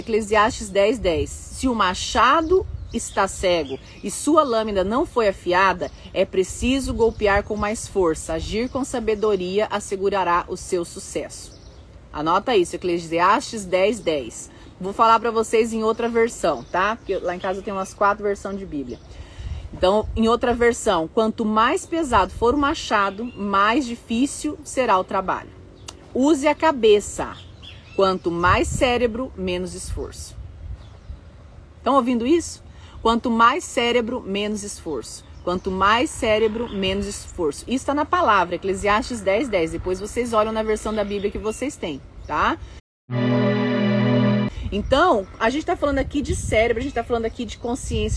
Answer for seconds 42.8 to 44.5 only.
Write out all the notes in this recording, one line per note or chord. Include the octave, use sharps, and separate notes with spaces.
B2 G#3 D5 B5